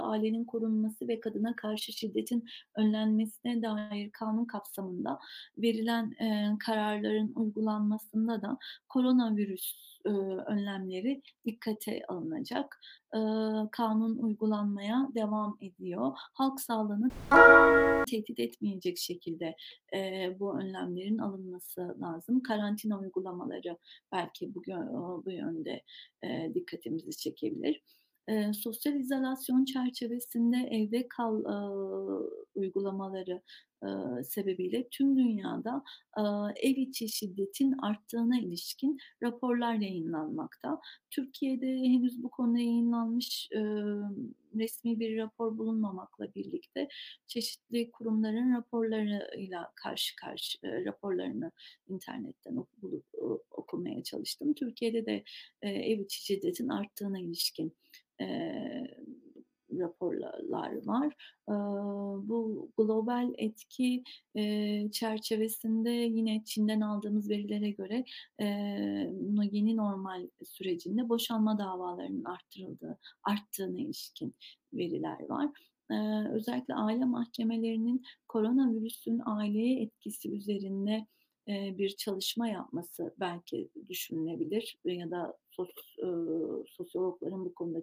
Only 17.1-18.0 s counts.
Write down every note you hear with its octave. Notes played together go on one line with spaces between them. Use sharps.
C#4 E4 A#4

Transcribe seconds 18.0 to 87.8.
tehdit etmeyecek şekilde, eee, bu önlemlerin alınması lazım. Karantina uygulamaları belki bu gö ooo, bu yönde, eee, dikkatimizi çekebilir. Eee, sosyal izolasyon çerçevesinde evde kal, aaa, uygulamaları, ııı, sebebiyle tüm dünyada, aaa, ev içi şiddetin arttığına ilişkin raporlar yayınlanmakta. Türkiye'de henüz bu konuda yayınlanmış, ımm, resmî bir rapor bulunmamakla birlikte çeşitli kurumların raporlarıyla karşı karşı eee, raporlarını internetten ok bulup, okumaya çalıştım. Türkiye'de de, eee, ev içi şiddetin arttığına ilişkin, eee, raporla lar var. Aaa, bu global etki, eee, çerçevesinde yine Çin'den aldığımız verilere göre, no yeni normal sürecinde boşanma davalarının arttırıldığı arttığına ilişkin veriler var. Eee, özellikle aile mahkemelerinin koronavirüsün aileye etkisi üzerinde, bir çalışma yapması belki düşünülebilir ya da sos ııı, sosyologların bu konuda